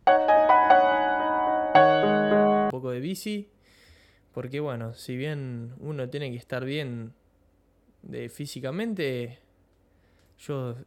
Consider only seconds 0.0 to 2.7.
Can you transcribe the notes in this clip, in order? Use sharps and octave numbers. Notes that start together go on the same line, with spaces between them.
D#4 C#5 F#5
D#5 G#5
D#4
F#5 B5
D#4
C#5 F#5
D#4
D#4
D#4
D#3 C#5 F#5
G#3
G#3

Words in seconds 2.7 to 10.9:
poco de bici. Porque bueno, si bien uno tiene que estar bien de físicamente, yo